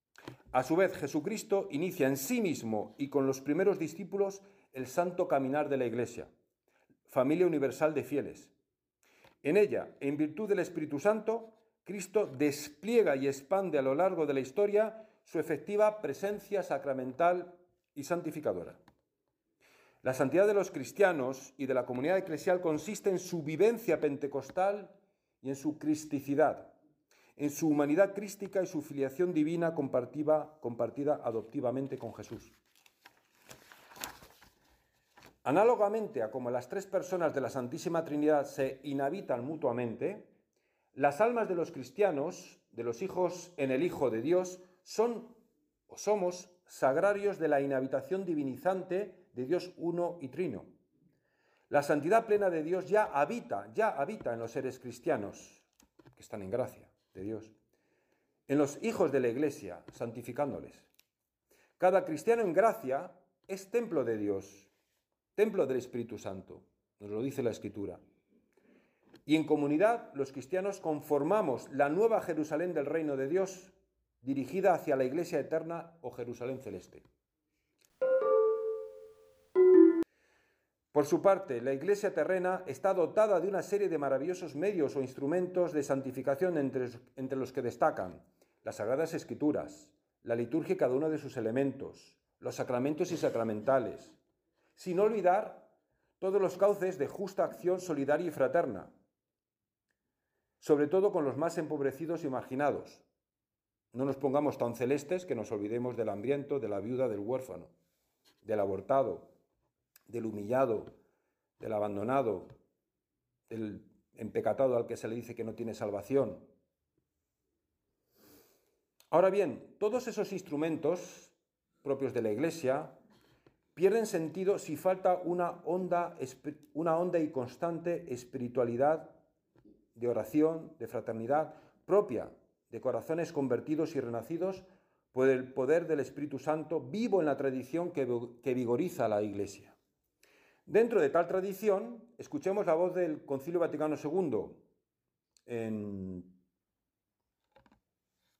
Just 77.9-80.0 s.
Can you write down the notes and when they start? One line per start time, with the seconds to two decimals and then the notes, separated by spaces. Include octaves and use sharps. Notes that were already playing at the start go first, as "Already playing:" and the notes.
78.02 C5
78.21 A4
79.56 F#4
79.74 E4